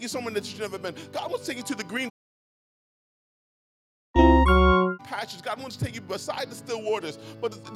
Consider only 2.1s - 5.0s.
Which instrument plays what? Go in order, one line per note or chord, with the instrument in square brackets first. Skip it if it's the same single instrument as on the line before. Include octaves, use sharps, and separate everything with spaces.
[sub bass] C#2 [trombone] C4 [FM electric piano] E4 F4 [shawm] A#5
[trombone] F#3 [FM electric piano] C6 F6 [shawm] C#6